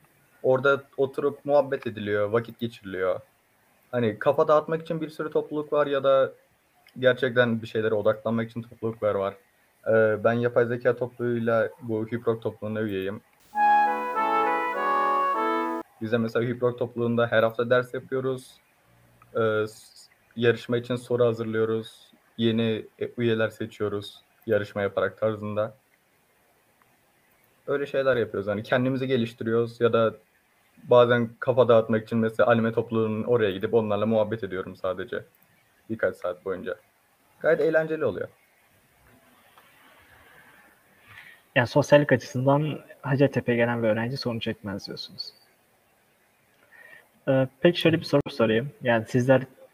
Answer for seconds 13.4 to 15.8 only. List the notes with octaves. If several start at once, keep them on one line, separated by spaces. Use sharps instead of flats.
A3 D4 F#4 G#5
B4
G#3 C#4 E4 A4
B4
G#3 B3 D4 F#4 C#5
B3 E4 A4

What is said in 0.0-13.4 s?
Orada oturup muhabbet ediliyor, vakit geçiriliyor. Hani kafa dağıtmak için bir sürü topluluk var ya da gerçekten bir şeylere odaklanmak için topluluklar var. Ee, ben yapay zeka topluluğuyla bu Hüprok topluluğuna üyeyim.